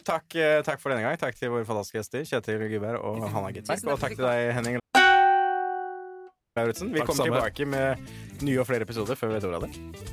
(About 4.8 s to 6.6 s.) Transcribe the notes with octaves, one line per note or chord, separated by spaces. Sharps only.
F#4 F#5 G5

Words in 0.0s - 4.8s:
Takk, eh, takk for denne gang. Takk til våre fantastiske gjester, Kjetil Gyberg og Hanna Gittberg Og takk til deg, Henning